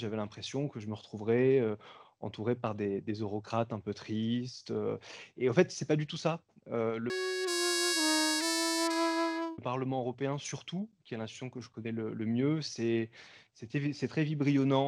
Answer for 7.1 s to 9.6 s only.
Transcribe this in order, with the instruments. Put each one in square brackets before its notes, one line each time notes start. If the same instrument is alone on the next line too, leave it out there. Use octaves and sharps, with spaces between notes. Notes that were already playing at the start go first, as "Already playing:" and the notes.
Already playing: [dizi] F#4 [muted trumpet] C#5
[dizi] F4 [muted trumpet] C#5
[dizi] E4
D#4
[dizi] E4 [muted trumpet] A4
[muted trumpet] G#4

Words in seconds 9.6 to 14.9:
Parlement européen, surtout, qui est l'institution que je connais le, mieux, c'est très